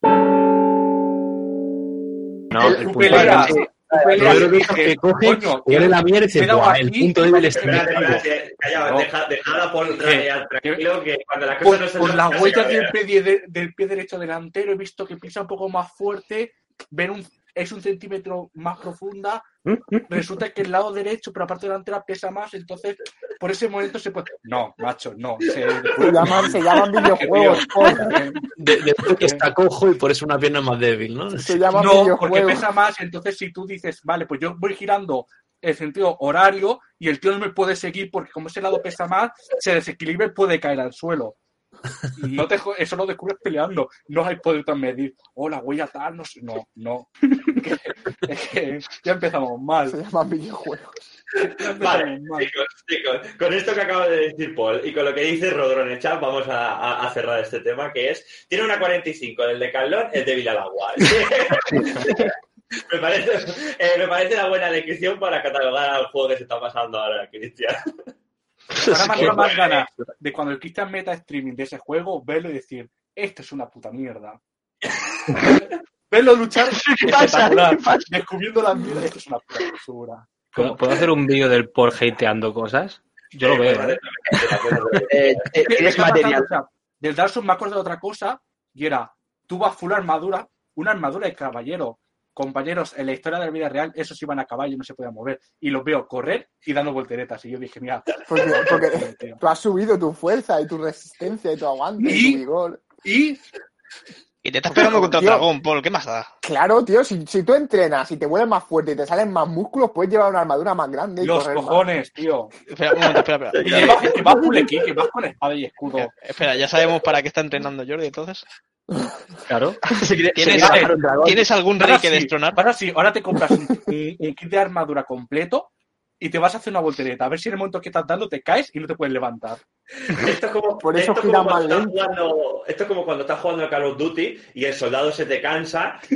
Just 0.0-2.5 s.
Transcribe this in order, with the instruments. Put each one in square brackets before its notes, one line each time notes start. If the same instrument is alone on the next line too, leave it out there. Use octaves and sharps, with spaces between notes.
[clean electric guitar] G3 C#4 A4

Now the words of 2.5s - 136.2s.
no. El punto peleas, sí. tú peleas Rodero y que, dices, que coge, coño, huele la mierda y dice, me he dado "Buah, el punto débil es espérate, este Espérate, tipo". espérate, calla, No. deja, dejad por tranquilo que cuando las cosas Por, no se por las no huellas del pie derecho delantero he visto que pisa un poco más fuerte, ven un, es un centímetro más profunda, resulta que el lado derecho, pero la parte delantera pesa más, entonces por ese momento se puede... No, macho, no. Se, Se llaman, se llaman videojuegos. De, después que está cojo y por eso una pierna más débil, ¿no? Se llaman No, porque pesa más, entonces si tú dices, vale, pues yo voy girando el sentido horario y el tío no me puede seguir porque como ese lado pesa más, se desequilibra y puede caer al suelo. No te, eso lo descubres peleando. No hay poder tan medir. Oh, la huella tal, no sé. No, no. Es que ya empezamos mal. Se llaman videojuegos. Vale, mal. chicos, chicos, con esto que acaba de decir Paul y con lo que dice Rodro en el chat, vamos a, a- a cerrar este tema, que es, tiene una 45 del de Carlón, el débil al agua. me, parece, eh, me parece una buena descripción para catalogar al juego que se está pasando ahora, Cristian. Ahora me más ganas de cuando el Cristian meta streaming de ese juego, verlo y decir, esto es una puta mierda. verlo luchar, ¿Qué pasa? espectacular. ¿Qué pasa? Descubriendo la mierda, esto es una puta basura. ¿Puedo, puedo hacer un vídeo del por hateando cosas? Yo lo veo, ¿eh? Eh, eh, ¿Qué- qué tienes material. pasando? Del Dark Souls me acuerdo de otra cosa y era, tú vas full armadura, una armadura de caballero. Compañeros, en la historia de la vida real, esos iban a caballo y no se podían mover. Y los veo correr y dando volteretas. Y yo dije, mira, Porque, tú has subido tu fuerza y tu resistencia y tu aguante y, ¿Y? tu vigor. y Y te estás pegando contra Tío. Dragón, Paul, ¿qué más da? Claro, tío, si, si tú entrenas y te vuelves más fuerte y te salen más músculos, puedes llevar una armadura más grande y los correr más. cojones, tío. Espera, un momento, espera, Y espera. llevas, que vas full equip, que vas con espada y escudo. Espera, ya sabemos para qué está entrenando Jordi, entonces. Claro. ¿Tienes. ¿Tienes algún rey Ahora que sí, destronar? ahora sí, ahora te compras un, un- un kit de armadura completo y te vas a hacer una voltereta. A ver si en el momento que estás dando te caes y no te puedes levantar. Esto es como, Por eso esto es gira como cuando estás jugando, esto es como cuando estás jugando a Call of Duty y el soldado se te cansa y